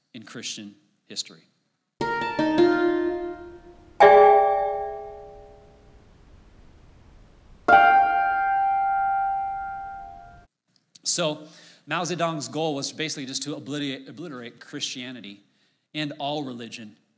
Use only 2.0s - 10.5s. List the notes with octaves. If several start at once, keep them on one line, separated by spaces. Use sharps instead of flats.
A#4
A5
D#4
F4
G#4 D5 E5 G5 G#5
F5 G5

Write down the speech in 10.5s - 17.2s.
So, Mao Zedong's goal was basically just to obliterate, obliterate Christianity and all religion